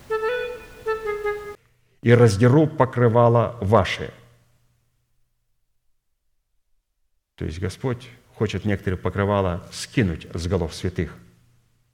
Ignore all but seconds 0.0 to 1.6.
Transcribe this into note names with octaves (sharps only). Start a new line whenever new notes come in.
A4
A4
B4
A4
G#4
G#4